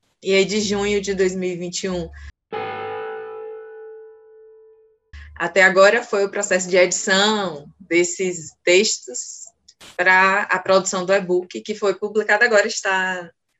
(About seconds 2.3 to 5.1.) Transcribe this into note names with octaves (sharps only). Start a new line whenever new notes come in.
A4 B4 G#5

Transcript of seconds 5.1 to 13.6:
até agora foi o processo de edição desses textos para a produção do e-book, que foi publicado agora, está,